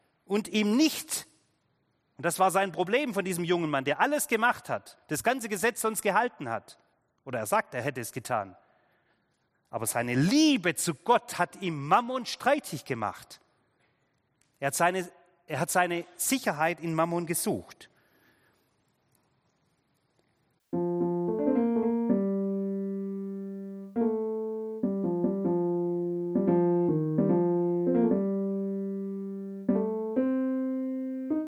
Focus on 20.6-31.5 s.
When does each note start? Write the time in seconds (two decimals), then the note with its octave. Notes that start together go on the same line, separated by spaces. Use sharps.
20.73 F3
21.00 F3
21.28 A3
21.39 D4
21.47 C4
21.55 A#3
21.76 A3
21.82 A#3
22.10 G3
23.96 A#3
24.01 A3
24.83 G3
25.04 F3
25.24 G3
25.44 F3
26.35 G3
26.47 F3
26.88 D#3
27.18 G3
27.29 F3
27.86 C4
27.95 A#3
28.03 A3
28.11 G3
29.69 G3
29.75 A3
30.16 C4
31.30 D#4